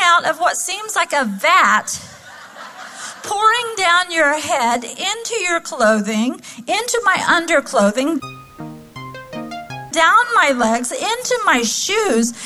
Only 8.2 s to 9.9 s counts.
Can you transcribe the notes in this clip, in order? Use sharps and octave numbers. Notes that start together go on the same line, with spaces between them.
C3 D#6
D#3 A#3 D#4
C3 C6
C5
D#3 A#3 D#4 D#5
F5
C3 G#5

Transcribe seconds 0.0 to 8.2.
out of what seems like a vat, pouring down your head into your clothing, into my underclothing,